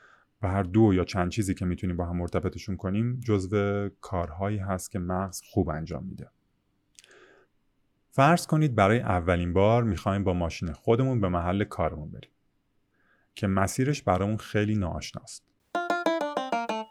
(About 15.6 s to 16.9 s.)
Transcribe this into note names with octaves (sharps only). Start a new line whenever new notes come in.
F4
F4
E4
D4
C4
A#3
A3